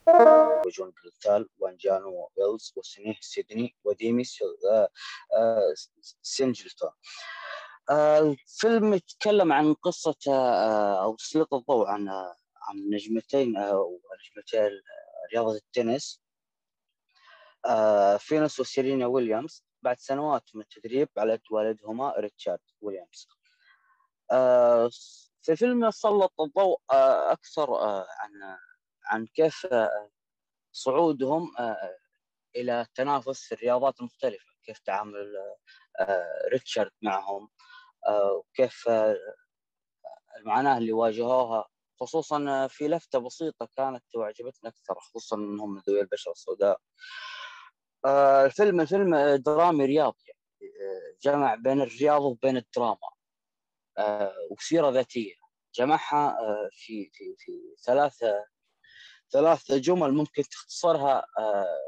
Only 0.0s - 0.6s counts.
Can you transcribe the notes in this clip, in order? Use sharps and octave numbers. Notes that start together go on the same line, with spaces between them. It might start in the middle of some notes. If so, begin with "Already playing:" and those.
E4
F4
A#3
D#4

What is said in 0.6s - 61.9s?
وجون بلثال وانجانو ويلز وسنيه سيدني وديمي آه، آه، سينجلتون. آه، الفيلم يتكلم عن قصة آه، أو تسليط الضوء عن آه، عن نجمتين أو نجمتي رياضة التنس. آه، فينوس وسيرينا ويليامز بعد سنوات من التدريب على والدهما ريتشارد ويليامز. آه، في الفيلم سلط الضوء آه، أكثر آه، عن عن كيف آه، صعودهم آه، إلى التنافس في الرياضات المختلفة كيف تعامل آه، ريتشارد معهم آه، وكيف آه، المعاناة اللي واجهوها خصوصا في لفتة بسيطة كانت وعجبتني أكثر خصوصا أنهم ذوي البشرة السوداء. آه، الفيلم الفيلم درامي رياضي يعني جمع بين الرياضة وبين الدراما آه، وسيرة ذاتية. جمعها في في في ثلاثة ثلاث جمل ممكن تختصرها